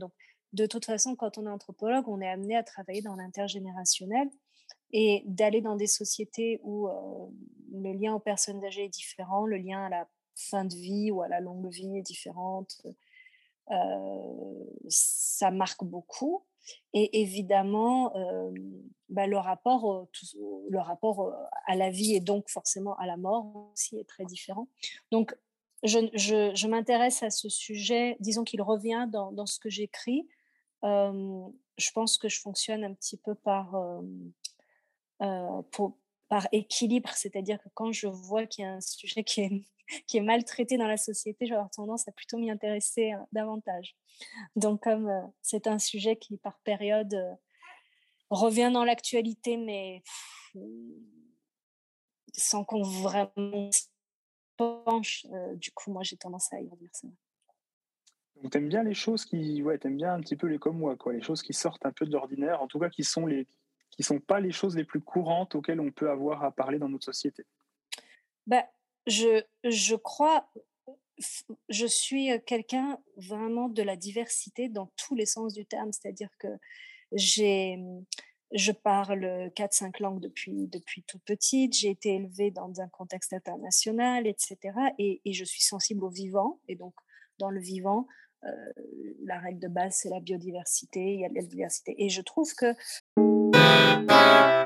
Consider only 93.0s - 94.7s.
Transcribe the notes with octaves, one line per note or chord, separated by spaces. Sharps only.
A3 D#4 G#4
C3 D#3 F3 B4
C3 G#3 C#4 E4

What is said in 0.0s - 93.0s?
Donc, de toute façon, quand on est anthropologue, on est amené à travailler dans l'intergénérationnel et d'aller dans des sociétés où euh, le lien aux personnes âgées est différent, le lien à la fin de vie ou à la longue vie est différente. Euh, ça marque beaucoup. Et évidemment, euh, bah, le, rapport, le rapport à la vie et donc forcément à la mort aussi est très différent. Donc, je, m'intéresse à ce sujet, disons qu'il revient dans, ce que j'écris. Je pense que je fonctionne un petit peu par, euh, euh, par équilibre, c'est-à-dire que quand je vois qu'il y a un sujet qui est, qui est mal traité dans la société, je vais avoir tendance à plutôt m'y intéresser davantage. Donc comme c'est un sujet qui par période revient dans l'actualité, mais sans qu'on vraiment penche. Euh, du coup, moi, j'ai tendance à y revenir. Donc, tu aimes bien les choses qui, ouais, aimes bien un petit peu les comme moi, quoi, les choses qui sortent un peu de l'ordinaire, en tout cas qui sont les, qui sont pas les choses les plus courantes auxquelles on peut avoir à parler dans notre société. Bah, je, je crois, je suis quelqu'un vraiment de la diversité dans tous les sens du terme, c'est-à-dire que j'ai je parle quatre, cinq langues depuis, depuis tout petite. J'ai été élevée dans un contexte international, etc. Et, je suis sensible au vivant. Et donc, dans le vivant, la règle de base, c'est la biodiversité. Il y a de la diversité. Et je trouve que